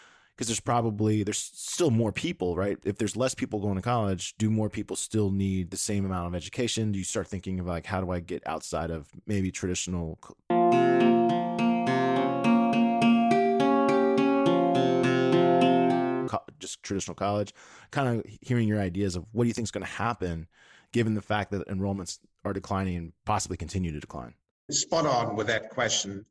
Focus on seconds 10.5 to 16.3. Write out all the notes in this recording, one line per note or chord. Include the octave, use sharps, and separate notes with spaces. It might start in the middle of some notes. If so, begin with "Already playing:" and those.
Already playing: F3 A#3 F4
C3
A#3
F3
A#3
C3
C#4
A#3
A#3
A#3
G4
C#4
G4
C#4
F3
C3
C3
F3
C4
G4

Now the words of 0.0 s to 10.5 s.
because there's probably there's still more people, right? If there's less people going to college, do more people still need the same amount of education? Do you start thinking of like how do I get outside of maybe traditional